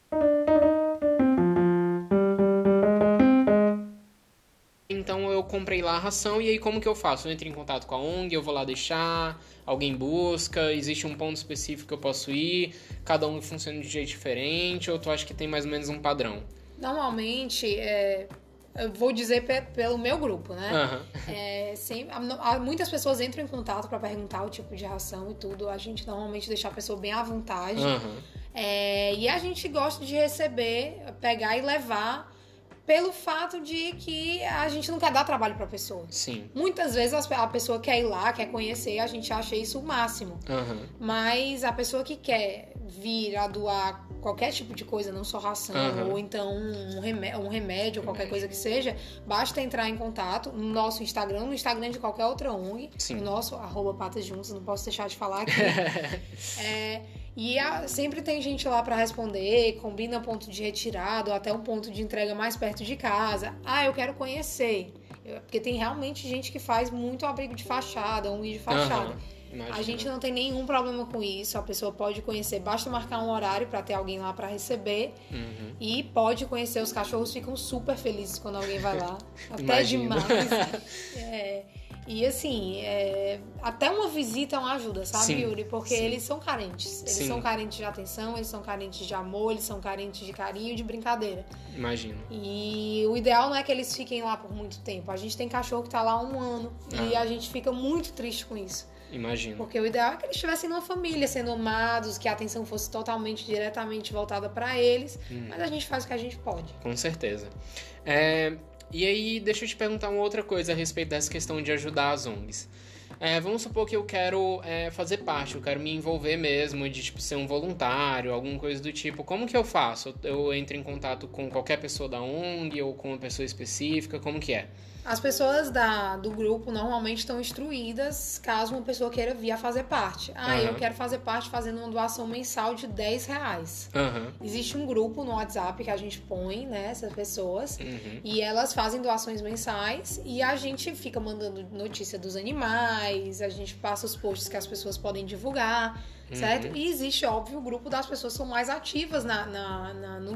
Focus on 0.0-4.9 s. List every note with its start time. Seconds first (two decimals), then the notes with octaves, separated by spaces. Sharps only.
0.12 D#4
0.21 D4
0.47 D#4
0.55 D4
0.62 D#4
1.02 D4
1.19 C4
1.38 F3
1.56 F3
2.11 G3
2.38 G3
2.65 G3
2.83 G#3
3.01 G#3
3.19 C4
3.47 G#3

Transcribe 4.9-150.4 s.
Então eu comprei lá a ração e aí como que eu faço? Eu entro em contato com a ONG, eu vou lá deixar, alguém busca, existe um ponto específico que eu posso ir, cada um funciona de jeito diferente, ou tu acha que tem mais ou menos um padrão? Normalmente, é, eu vou dizer pe- pelo meu grupo, né? Aham. É, há- muitas pessoas entram em contato pra perguntar o tipo de ração e tudo. A gente normalmente deixa a pessoa bem à vontade. Aham. É, e a gente gosta de receber, pegar e levar pelo fato de que a gente não quer dar trabalho pra pessoa. Sim. Muitas vezes a pessoa quer ir lá, quer conhecer, a gente acha isso o máximo. Aham. Mas a pessoa que quer vir a doar qualquer tipo de coisa, não só ração, Aham. ou então um remédio, um remédio ou qualquer coisa que seja, basta entrar em contato no nosso Instagram, no Instagram de qualquer outra ONG, Sim. no nosso, arroba patas juntas, não posso deixar de falar aqui. É, e a- sempre tem gente lá pra responder, combina ponto de retirada ou até um ponto de entrega mais perto de casa. Ah, eu quero conhecer. Eu- porque tem realmente gente que faz muito abrigo de fachada, um de fachada. Imagino. A gente não tem nenhum problema com isso. A pessoa pode conhecer, basta marcar um horário pra ter alguém lá pra receber Uhum. e pode conhecer. Os cachorros ficam super felizes quando alguém vai lá, até Imagino. demais. É, e assim, é, até uma visita é uma ajuda, sabe, Sim, Yuri? Porque sim. eles são carentes. Eles Sim. são carentes de atenção, eles são carentes de amor, eles são carentes de carinho, de brincadeira. Imagino. E o ideal não é que eles fiquem lá por muito tempo. A gente tem cachorro que tá lá há um ano e Ah. a gente fica muito triste com isso. Imagino. Porque o ideal é que eles estivessem numa família, sendo amados, que a atenção fosse totalmente, diretamente voltada pra eles. Hum. Mas a gente faz o que a gente pode. Com certeza. É, e aí, deixa eu te perguntar uma outra coisa a respeito dessa questão de ajudar as ONGs. É, vamos supor que eu quero é, fazer parte, eu quero me envolver mesmo, de tipo ser um voluntário, alguma coisa do tipo. Como que eu faço? Eu entro em contato com qualquer pessoa da ONG ou com uma pessoa específica? Como que é? As pessoas da, do grupo normalmente estão instruídas caso uma pessoa queira vir a fazer parte. Ah, Aham. eu quero fazer parte fazendo uma doação mensal de 10 reais. Aham. Existe um grupo no WhatsApp que a gente põe, né, essas pessoas. Uhum. E elas fazem doações mensais e a gente fica mandando notícia dos animais, a gente passa os posts que as pessoas podem divulgar, certo? Uhum. E existe, óbvio, o grupo das pessoas que são mais ativas na, na- na- no